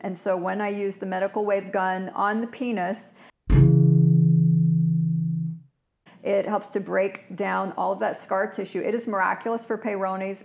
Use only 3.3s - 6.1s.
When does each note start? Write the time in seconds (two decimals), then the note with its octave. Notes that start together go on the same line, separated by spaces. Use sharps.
3.50 C#3 E3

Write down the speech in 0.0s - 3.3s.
And so when I use the medical wave gun on the penis,